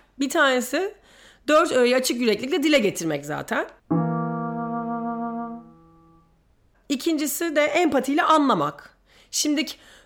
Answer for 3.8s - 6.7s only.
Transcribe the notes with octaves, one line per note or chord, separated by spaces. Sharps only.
E3 A#3